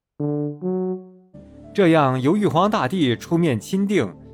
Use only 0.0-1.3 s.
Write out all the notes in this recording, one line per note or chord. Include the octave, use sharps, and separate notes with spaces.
D3
F#3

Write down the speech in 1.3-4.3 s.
这样由玉皇大帝出面钦定，